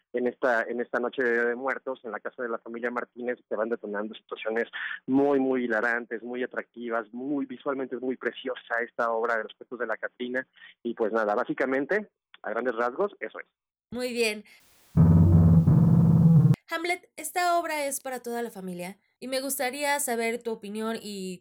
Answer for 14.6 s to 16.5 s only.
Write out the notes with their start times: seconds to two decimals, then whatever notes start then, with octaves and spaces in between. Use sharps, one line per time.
14.97 F#2 D3 E3
15.32 E3
15.66 G2 D3 E3
16.36 D3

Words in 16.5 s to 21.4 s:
Hamlet, esta obra es para toda la familia y me gustaría saber tu opinión y